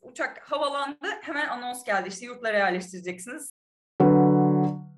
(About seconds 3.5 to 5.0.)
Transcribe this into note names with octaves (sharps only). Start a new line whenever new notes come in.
D3 F#3 B4